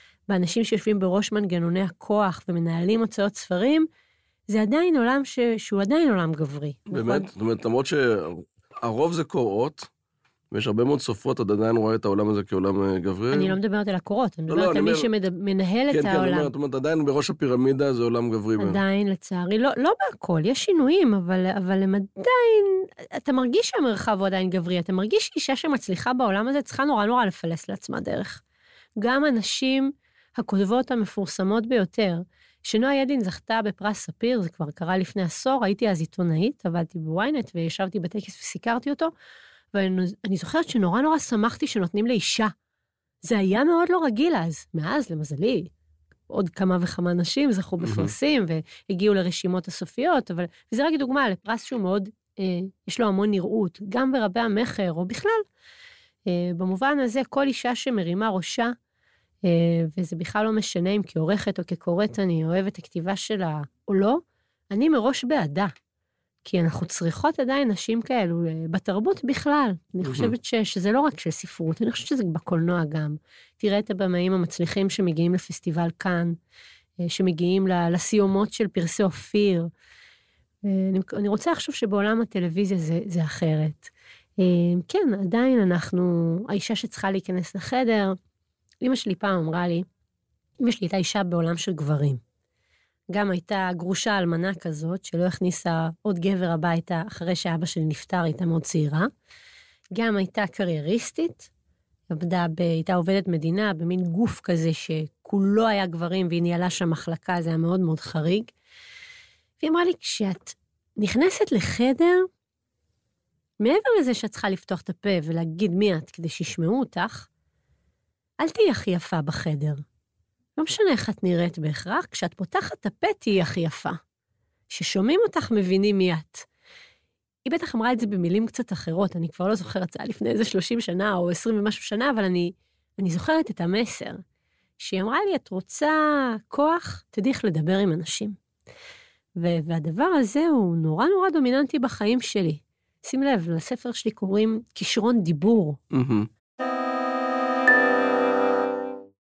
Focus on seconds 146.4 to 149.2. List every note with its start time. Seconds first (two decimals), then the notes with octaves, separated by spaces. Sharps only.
146.60 B3 C4 E4 D#5
147.68 G2 A6